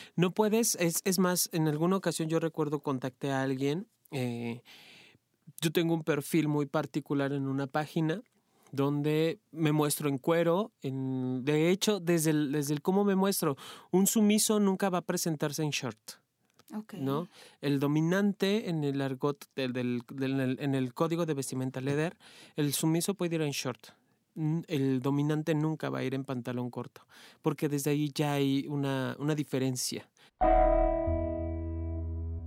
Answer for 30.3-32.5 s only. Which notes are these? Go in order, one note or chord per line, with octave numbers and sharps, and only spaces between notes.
D#1 E4 D#5 F#5
E2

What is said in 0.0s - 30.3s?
No puedes, es, es, más, en alguna ocasión yo recuerdo contacté a alguien, eh, yo tengo un perfil muy particular en una página donde me muestro en cuero. En, de hecho, desde el, desde el cómo me muestro, un sumiso nunca va a presentarse en short. Okay. ¿no? El dominante en el argot, del, del, en el código de vestimenta leather, el sumiso puede ir en short el dominante nunca va a ir en pantalón corto, porque desde ahí ya hay una, una diferencia.